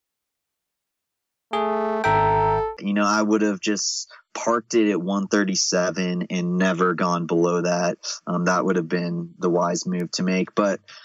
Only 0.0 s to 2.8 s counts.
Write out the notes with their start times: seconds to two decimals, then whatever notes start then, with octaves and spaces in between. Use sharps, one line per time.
1.53 A3 G#4
2.04 G#1 A4 E5 G5 A#5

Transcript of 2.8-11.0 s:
You know, I would have just parked it at 137 and never gone below that. Um, that would have been the wise move to make, but